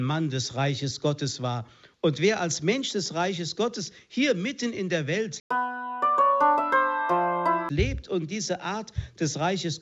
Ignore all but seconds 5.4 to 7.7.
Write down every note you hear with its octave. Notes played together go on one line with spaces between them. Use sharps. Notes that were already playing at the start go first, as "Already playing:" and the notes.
B3
D5
C#5
D4
E5
C5
F3
E4